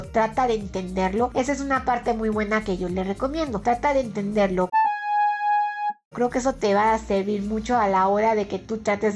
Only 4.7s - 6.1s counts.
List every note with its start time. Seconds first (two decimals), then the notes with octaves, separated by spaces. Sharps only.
4.74 A5
4.85 G#5